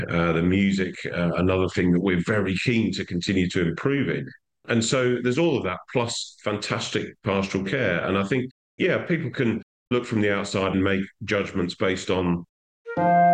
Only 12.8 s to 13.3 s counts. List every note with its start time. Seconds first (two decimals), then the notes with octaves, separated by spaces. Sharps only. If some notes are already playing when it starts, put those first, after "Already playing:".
12.86 A#4
12.97 F3 C5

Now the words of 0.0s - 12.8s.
Uh, the music, uh, another thing that we're very keen to continue to improve in. And so there's all of that plus fantastic pastoral care. And I think, yeah, people can look from the outside and make judgments based on